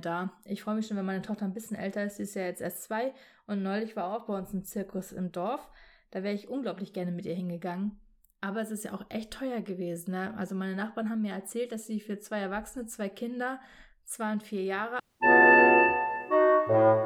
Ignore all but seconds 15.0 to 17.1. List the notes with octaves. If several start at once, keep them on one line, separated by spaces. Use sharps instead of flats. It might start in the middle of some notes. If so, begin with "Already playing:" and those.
C#2 B2 B3 F4 A5
D#4 F#4
A2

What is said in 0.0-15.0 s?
da. Ich freue mich schon, wenn meine Tochter ein bisschen älter ist. Sie ist ja jetzt erst zwei. Und neulich war auch bei uns ein Zirkus im Dorf. Da wäre ich unglaublich gerne mit ihr hingegangen. Aber es ist ja auch echt teuer gewesen. Ne? Also meine Nachbarn haben mir erzählt, dass sie für zwei Erwachsene, zwei Kinder, zwei und vier Jahre